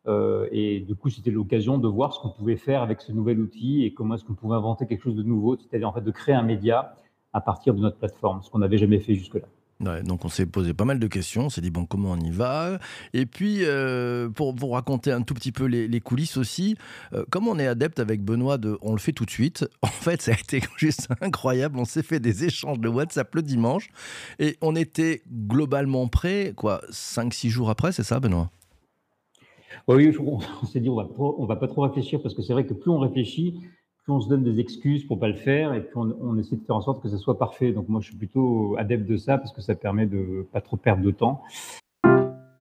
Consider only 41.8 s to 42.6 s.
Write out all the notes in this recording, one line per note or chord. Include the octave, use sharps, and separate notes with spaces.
C3 G3 F4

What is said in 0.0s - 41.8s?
Et du coup, c'était l'occasion de voir ce qu'on pouvait faire avec ce nouvel outil et comment est-ce qu'on pouvait inventer quelque chose de nouveau, c'est-à-dire en fait de créer un média à partir de notre plateforme, ce qu'on n'avait jamais fait jusque-là. Donc on s'est posé pas mal de questions, on s'est dit bon comment on y va? Et puis euh, pour vous raconter un tout petit peu les, coulisses aussi, euh, comme on est adepte avec Benoît de on le fait tout de suite, en fait ça a été juste incroyable, on s'est fait des échanges de WhatsApp le dimanche et on était globalement prêt quoi 5-6 jours après c'est ça Benoît? Oui, on, on s'est dit on va, on va pas trop réfléchir parce que c'est vrai que plus on réfléchit, plus on se donne des excuses pour pas le faire et puis on, essaie de faire en sorte que ça soit parfait. Donc moi, je suis plutôt adepte de ça parce que ça permet de pas trop perdre de temps.